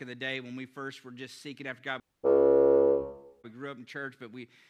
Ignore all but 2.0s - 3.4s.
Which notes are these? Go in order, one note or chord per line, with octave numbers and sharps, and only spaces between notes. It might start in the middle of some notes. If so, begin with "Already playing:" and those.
C#2